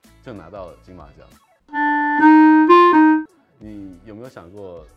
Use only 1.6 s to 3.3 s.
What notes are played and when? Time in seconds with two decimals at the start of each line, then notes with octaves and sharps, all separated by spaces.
1.72 D4
2.20 D#4
2.69 F4
2.93 D#4